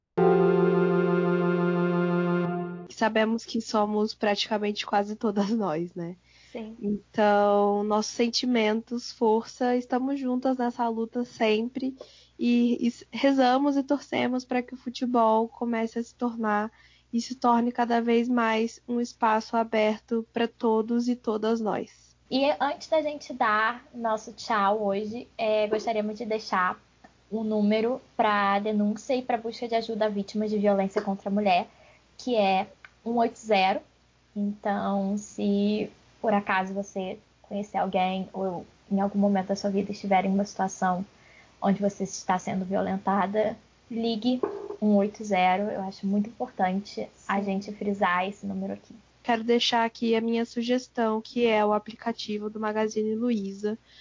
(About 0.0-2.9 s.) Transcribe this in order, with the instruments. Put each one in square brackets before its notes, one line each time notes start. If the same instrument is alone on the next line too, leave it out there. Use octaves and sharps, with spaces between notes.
[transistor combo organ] F3 [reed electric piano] F#4 G4 A4